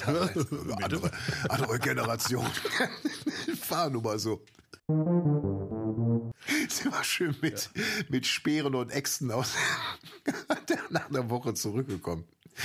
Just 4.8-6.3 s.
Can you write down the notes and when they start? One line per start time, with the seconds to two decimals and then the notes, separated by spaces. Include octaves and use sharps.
4.89 D#3
5.06 F3
5.25 D3
5.43 G2
5.71 A2
5.97 A#2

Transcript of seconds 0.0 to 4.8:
Damals. andere, andere Generation. War nun mal so.